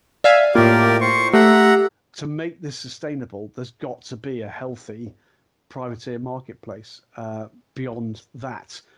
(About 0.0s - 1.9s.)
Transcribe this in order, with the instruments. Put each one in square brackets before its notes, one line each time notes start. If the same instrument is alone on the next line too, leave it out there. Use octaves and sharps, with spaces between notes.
[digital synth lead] D5 [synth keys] E5 F5 G#5
[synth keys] A2 A#3 [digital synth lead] F4 [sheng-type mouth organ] G4 A#4 D5
[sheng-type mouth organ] C5 C#6
[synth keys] A3 [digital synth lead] G4 [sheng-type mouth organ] E5 F#5 A#5